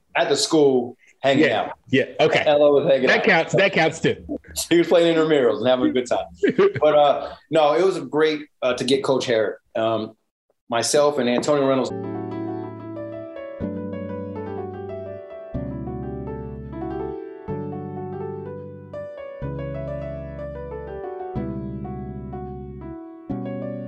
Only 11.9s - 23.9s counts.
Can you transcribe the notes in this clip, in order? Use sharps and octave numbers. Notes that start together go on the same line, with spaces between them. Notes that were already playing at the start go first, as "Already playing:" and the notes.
Already playing: A2 F#3 C#4 G4 A4
E4
F#4
E4
F#4
E4
E4
D5
E5
C#5
G2 F#3 A3 D4 B4
B4
C#5
B4
A4
G4
F#4
G4
E5
D5
E5
C#2 B2 F#3 C#4 D5
E4
F#4
G4
A4
E4
F#4
G4
A4
G2 D3 F#3 A4
F#4
F#4
G4
A4
B4
D5
C#5
C#2 C#3 E3 B4
C#5
E5
D5
E5
D5
B4
A4
G4
F#4
F#4
C#2 B2 G3 B3 E4
F#4
F#4
E4
B2 G3 C#4 F#4
C#5
D5